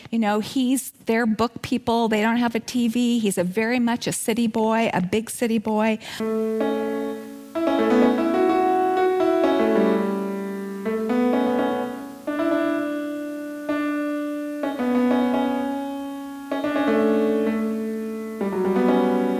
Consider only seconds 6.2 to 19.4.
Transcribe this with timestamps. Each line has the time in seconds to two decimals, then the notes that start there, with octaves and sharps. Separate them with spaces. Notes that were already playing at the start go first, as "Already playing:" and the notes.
Already playing: A3
6.60 C#4
7.55 E4
7.67 C#4
7.78 A3
7.90 B3
8.02 C#4
8.18 E4
8.34 F#4
8.49 F#4
8.97 F#4
9.20 E4
9.44 C#4
9.59 A3
9.75 G3
10.85 A3
11.09 B3
11.33 C#4
11.46 B3
11.59 C#4
12.27 D4
12.39 E4
12.51 D4
13.69 D4
14.63 C#4
14.79 B3
14.95 B3
15.11 C#4
15.34 C#4
16.52 C#4
16.64 D4
16.76 C#4
16.87 A3
17.46 A3
18.41 G3
18.52 F#3
18.65 G3
18.76 B3
18.88 C#4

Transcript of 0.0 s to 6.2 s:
You know, he's their book people. They don't have a TV. He's a very much a city boy, a big city boy.